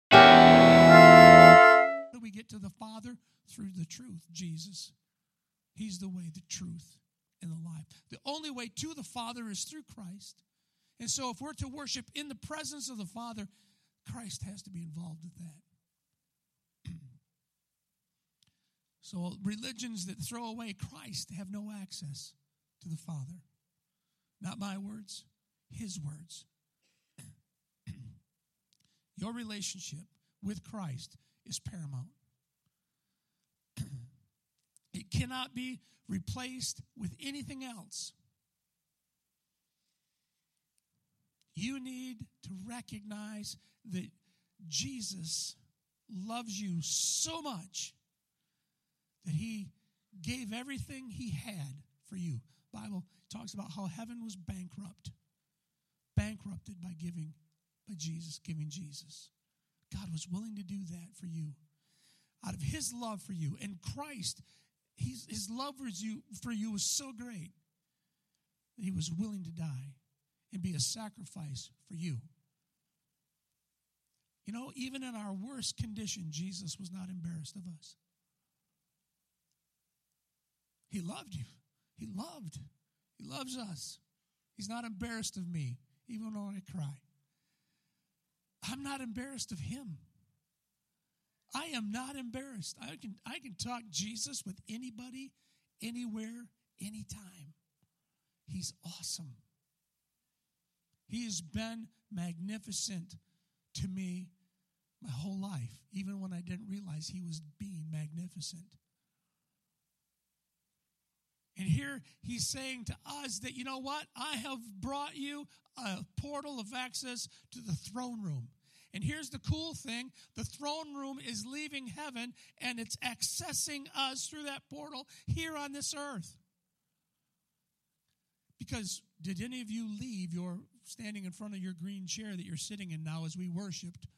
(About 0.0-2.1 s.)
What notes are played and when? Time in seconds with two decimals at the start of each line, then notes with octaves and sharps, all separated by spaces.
0.12 E2 C#4 F#4 G4 A#4 E5
0.89 F4 A4 F5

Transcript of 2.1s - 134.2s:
do we get to the Father? Through the truth, Jesus. He's the way, the truth, and the life. The only way to the Father is through Christ. And so if we're to worship in the presence of the Father, Christ has to be involved with that. so religions that throw away Christ have no access to the Father. Not my words, his words. Your relationship with Christ is paramount. Cannot be replaced with anything else. You need to recognize that Jesus loves you so much that he gave everything he had for you. Bible talks about how heaven was bankrupt, bankrupted by giving by Jesus, giving Jesus. God was willing to do that for you out of his love for you. And Christ, he's, his love for you, for you was so great that he was willing to die and be a sacrifice for you. You know, even in our worst condition, Jesus was not embarrassed of us. He loved you. He loved. He loves us. He's not embarrassed of me, even when I cry. I'm not embarrassed of him. I am not embarrassed. I can, I can talk Jesus with anybody, anywhere, anytime. He's awesome. He has been magnificent to me my whole life, even when I didn't realize he was being magnificent. And here he's saying to us that, you know what? I have brought you a portal of access to the throne room. And here's the cool thing the throne room is leaving heaven and it's accessing us through that portal here on this earth. Because did any of you leave your standing in front of your green chair that you're sitting in now as we worshiped?